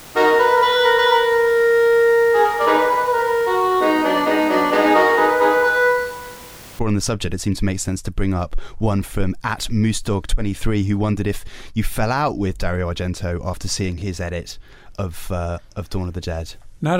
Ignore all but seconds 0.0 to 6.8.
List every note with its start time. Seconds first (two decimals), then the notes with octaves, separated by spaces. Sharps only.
0.16 D#4 F#4 A#4
0.39 B4
0.57 A#4
0.62 B4
0.84 A#4
0.98 B4
1.12 A#4
2.34 G#4
2.44 A#4
2.60 D5
2.67 D#4 G#4 B4
2.90 B4
3.08 B4
3.13 A#4
3.47 F#4
3.81 G#3 B3 D#4
4.04 F#3 B3 D4
4.26 G#3 B3 D#4
4.49 F#3 B3 D4
4.72 G#3 B3 D#4
4.83 G#4
4.95 D#4 F#4 A#4
5.17 D#4 G#4 B4
5.41 D#4 G#4 B4
5.63 B4